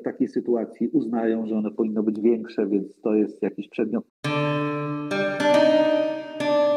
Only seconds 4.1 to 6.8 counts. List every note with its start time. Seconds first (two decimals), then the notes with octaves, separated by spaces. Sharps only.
4.24 D3
5.11 G3
5.40 D4
5.54 D#4
6.40 D4